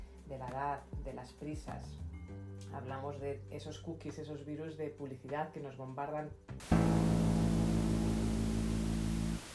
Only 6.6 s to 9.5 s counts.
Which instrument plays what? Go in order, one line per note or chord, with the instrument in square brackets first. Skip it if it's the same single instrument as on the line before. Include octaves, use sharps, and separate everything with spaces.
[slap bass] A1 G#2 E3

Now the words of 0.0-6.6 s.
de la edad, de las prisas. Hablamos de esos cookies, esos virus de publicidad que nos bombardan,